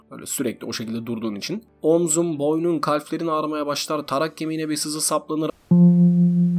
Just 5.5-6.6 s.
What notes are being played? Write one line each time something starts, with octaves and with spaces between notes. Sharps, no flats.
F3